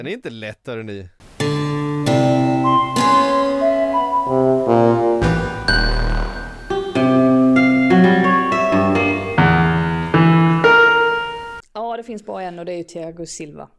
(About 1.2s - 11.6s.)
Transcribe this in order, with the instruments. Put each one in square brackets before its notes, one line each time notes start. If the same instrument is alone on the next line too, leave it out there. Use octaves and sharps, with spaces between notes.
[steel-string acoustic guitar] D3
[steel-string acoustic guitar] C3 E4 [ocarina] D5
[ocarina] C6
[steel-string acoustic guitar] B3 C#4 G#4
[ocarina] E5
B5
[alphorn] C3
A#2
[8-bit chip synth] A#1 A2 E3 [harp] B3 G4
[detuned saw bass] D#1 [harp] F#6 [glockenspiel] G6
[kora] G4
C3
F5
F#3
G3
C#5
E5
G2
A#3
[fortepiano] E2
E3
A#4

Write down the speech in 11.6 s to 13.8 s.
Ja, det finns bara en och det är ju Thiago Silva.